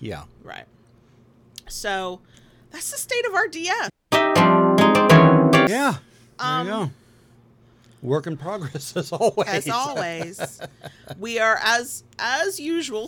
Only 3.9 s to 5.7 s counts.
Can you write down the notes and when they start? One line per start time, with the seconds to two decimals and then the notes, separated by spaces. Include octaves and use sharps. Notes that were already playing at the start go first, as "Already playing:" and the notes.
4.12 D#4 G4 D#5 E5
4.35 F3 G3 C4 D4
4.78 G#3 D#4
4.95 C4 C5 D5
5.09 D#3 E3 F#3 C4 C#4 C#5
5.53 G4 C#5 D5 F5